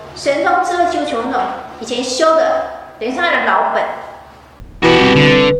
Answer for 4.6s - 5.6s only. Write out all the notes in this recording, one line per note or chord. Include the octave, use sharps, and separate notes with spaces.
B2 E3 F#4 G4
C2 B4
D3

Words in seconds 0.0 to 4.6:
神通智慧几乎全部弄，以前修的。等于是他的老本，